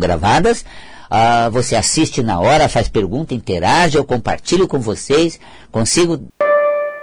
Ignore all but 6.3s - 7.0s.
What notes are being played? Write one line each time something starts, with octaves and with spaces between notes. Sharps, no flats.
D5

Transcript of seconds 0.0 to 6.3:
gravadas, ah, você assiste na hora, faz pergunta, interage, eu compartilho com vocês, consigo